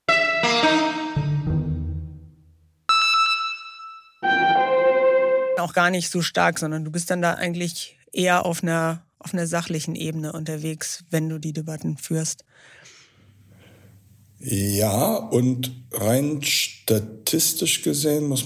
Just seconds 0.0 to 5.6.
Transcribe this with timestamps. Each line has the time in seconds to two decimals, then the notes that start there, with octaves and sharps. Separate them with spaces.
0.09 E5
0.43 A#3
0.63 D#4
1.16 D3
1.47 E2 D#3
2.89 E6
4.24 G5
4.60 C5